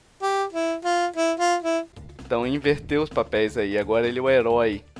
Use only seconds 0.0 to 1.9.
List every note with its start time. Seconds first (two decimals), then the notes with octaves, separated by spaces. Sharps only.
0.22 G4
0.53 E4
0.85 F4
1.16 E4
1.40 F4
1.63 E4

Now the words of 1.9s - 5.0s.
Então inverteu os papéis aí. Agora ele é o herói.